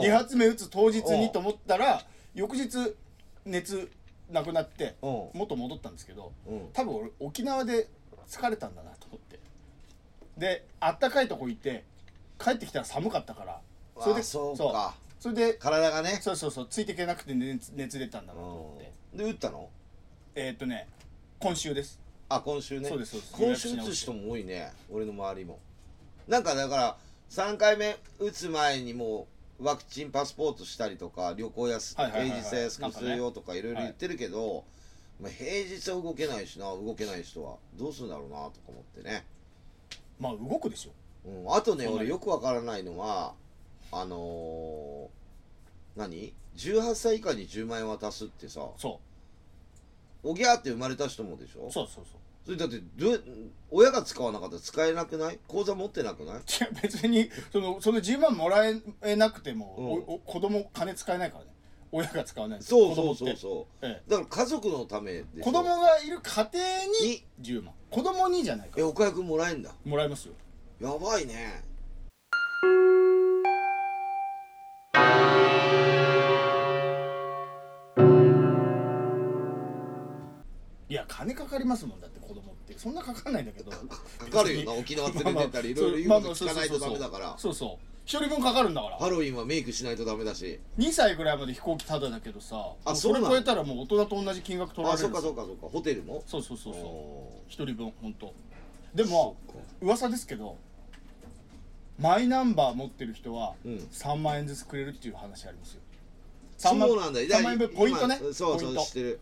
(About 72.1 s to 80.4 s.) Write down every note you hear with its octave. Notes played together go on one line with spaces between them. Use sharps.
F6
F#4
G5
A1 B2 D#4 G4 C#5 F5
B2 D3 F3 F#3 C4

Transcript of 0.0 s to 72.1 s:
2発目打つ当日うんにと思ったら 翌日熱なくなってうん。元戻ったんですけどうん。多分俺沖縄で疲れたんだなと思って。であったかいとこ行って帰ってきたら寒かったから。それでそうか。それで体がね。そうそうそうついていけなくて熱熱出たんだなと思って。うん。で打ったの？えーっとね今週です。あ今週ね。そうですそうです。今週打つ人も多いね。俺の周りも。なんかだから 3回目打つ前にも ワクチンパスポートしたりとか旅行やす、はいはいはいはい。平日は安くするよとかいろいろ言ってるけど、まあ、平日は動けないしな動けない人は。どうするんだろうなとか思ってね、まあ動くでしょうん、あとね俺よくわからないのは あのー、何 ?18 歳以下に10万円渡すってさ。そおぎゃーって生まれた人もでしょ？うそうそうそう。それだってどう親が使わなかったら使えなくない？口座持ってなくない？違う 別にそのその10万もら えなくても、うん。おお子供金使えないからね親が使わないそうそうそうう、そうえだから家族のためで子供がいる家庭にに。10万。子供にじゃないかえ岡谷君もらえんだ。もらえますよ。やばいね。